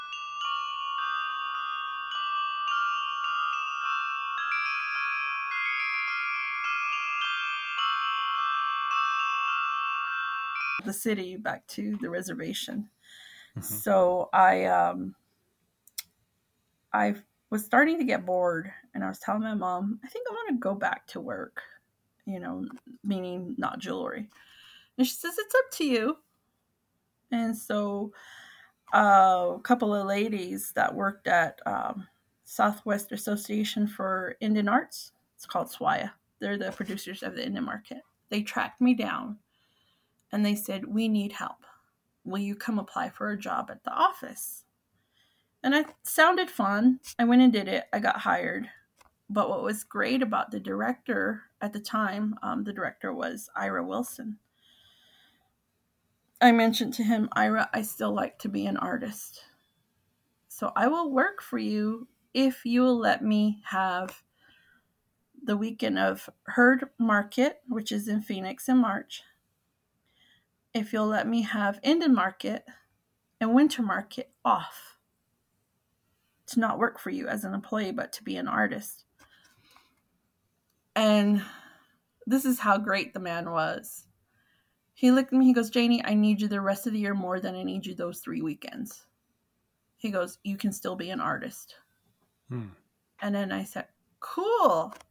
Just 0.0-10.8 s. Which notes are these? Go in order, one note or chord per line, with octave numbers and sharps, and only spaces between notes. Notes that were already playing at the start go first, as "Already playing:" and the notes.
Already playing: D6 F#6
F7
C#6 F6 F#7
D#6 G6
D#6 F#6
D6 F#6 F#7
C#6 F6 F7
D#6 F#6 F7
E7
C#6 E6 G6
C#6 F6 G#6
D7
D#7
D7
C#6 F6
D#6 F#6 C7
C#7
D7
D7
D6 F6 D#7
D#7
D6 F6 E7
F7
D6 G6 G7
C#6 E6 G6 F#7
D6 G6
C#6 E6 G6 E7
F7
D6 F6
D6 G6
D7
C#6 D#7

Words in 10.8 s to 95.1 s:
the city back to the reservation. Mm-hmm. So I um, I was starting to get bored, and I was telling my mom, I think I want to go back to work, you know, meaning not jewelry. And she says it's up to you. And so uh, a couple of ladies that worked at um, Southwest Association for Indian Arts. It's called SWAIA. They're the producers of the Indian market. They tracked me down and they said, We need help. Will you come apply for a job at the office? And I sounded fun. I went and did it. I got hired. But what was great about the director at the time, um, the director was Ira Wilson. I mentioned to him, Ira, I still like to be an artist. So I will work for you if you will let me have the weekend of Heard Market, which is in Phoenix in March, if you'll let me have Indian Market and Winter Market off to not work for you as an employee, but to be an artist. And this is how great the man was. He looked at me, he goes, Janie, I need you the rest of the year more than I need you those three weekends. He goes, You can still be an artist. Hmm. And then I said, cool.